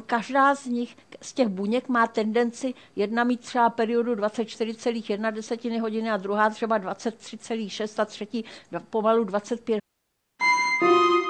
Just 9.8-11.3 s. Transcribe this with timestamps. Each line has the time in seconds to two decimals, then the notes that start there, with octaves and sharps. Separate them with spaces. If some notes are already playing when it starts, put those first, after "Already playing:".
10.41 B5 C7
10.82 F4 F#4 C6 D#6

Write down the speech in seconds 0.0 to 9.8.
každá z nich, z těch buněk má tendenci jedna mít třeba periodu 24,1 desetiny hodiny a druhá třeba 23,6 a třetí pomalu 25